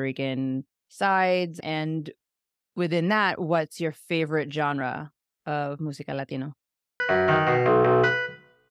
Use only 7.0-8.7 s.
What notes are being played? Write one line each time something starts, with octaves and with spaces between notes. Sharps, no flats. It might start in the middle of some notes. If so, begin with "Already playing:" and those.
Already playing: B4
F#2
D#3
B2
B1
B1
B4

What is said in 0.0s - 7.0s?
Rican sides? And within that, what's your favorite genre of música latino?